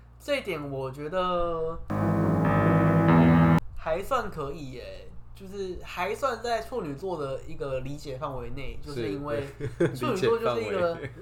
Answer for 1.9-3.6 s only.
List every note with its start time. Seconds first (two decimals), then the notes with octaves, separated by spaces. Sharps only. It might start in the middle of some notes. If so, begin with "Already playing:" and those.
Already playing: G#1 G#2
2.02 E3
2.24 F#2
2.44 G#1
2.66 E3
2.87 E3
3.08 E2
3.29 E3